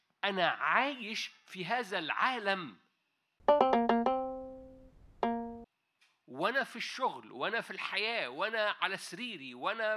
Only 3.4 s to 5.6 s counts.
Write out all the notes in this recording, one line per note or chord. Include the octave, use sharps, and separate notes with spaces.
D4
C4
A#3
A#3
C4
A#3